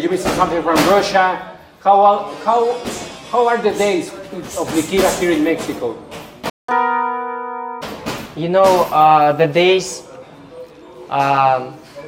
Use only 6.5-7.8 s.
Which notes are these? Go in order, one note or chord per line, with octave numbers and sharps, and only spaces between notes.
B3 A#4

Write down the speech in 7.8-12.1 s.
You know, uh, the days, um,